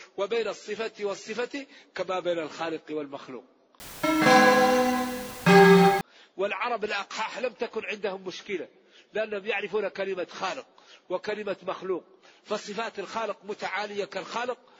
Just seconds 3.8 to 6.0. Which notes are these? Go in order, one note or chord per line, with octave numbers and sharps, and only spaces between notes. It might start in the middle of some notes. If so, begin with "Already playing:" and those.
D#4
G#3 B3
F3 G4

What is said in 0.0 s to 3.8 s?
وبين الصفة والصفة كما بين الخالق والمخلوق.